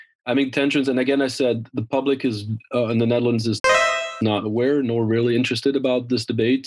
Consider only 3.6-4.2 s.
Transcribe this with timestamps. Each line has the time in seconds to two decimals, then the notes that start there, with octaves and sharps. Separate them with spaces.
3.64 C5
3.69 D#5
3.75 E5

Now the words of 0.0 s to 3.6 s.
I mean tensions, and again, I said the public is uh, in the Netherlands is